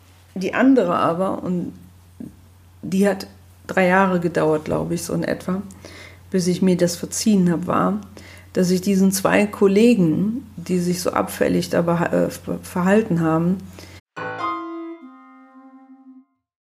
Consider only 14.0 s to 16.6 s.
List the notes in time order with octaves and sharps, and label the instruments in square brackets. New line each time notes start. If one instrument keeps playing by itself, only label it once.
[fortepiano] A1 B4 F#6
[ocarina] E4 [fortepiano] F5 C6 D#6
[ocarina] C4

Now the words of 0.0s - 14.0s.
Die andere aber, und die hat drei Jahre gedauert, glaube ich, so in etwa, bis ich mir das verziehen habe, war, dass ich diesen zwei Kollegen, die sich so abfällig dabei äh, verhalten haben,